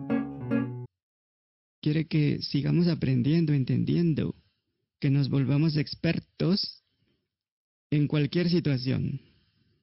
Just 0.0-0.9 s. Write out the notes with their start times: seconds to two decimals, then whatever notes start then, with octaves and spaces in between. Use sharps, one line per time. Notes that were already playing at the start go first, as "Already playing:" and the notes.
Already playing: C#3
0.09 C#2 A#3 C#4
0.41 B2
0.51 A#3 C#4